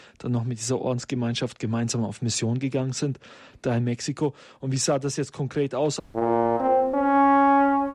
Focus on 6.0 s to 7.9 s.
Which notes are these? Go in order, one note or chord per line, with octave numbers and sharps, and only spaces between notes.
A#2
C4
C#4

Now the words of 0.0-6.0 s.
dann noch mit dieser Ordensgemeinschaft gemeinsam auf Mission gegangen sind, da in Mexiko. Und wie sah das jetzt konkret aus?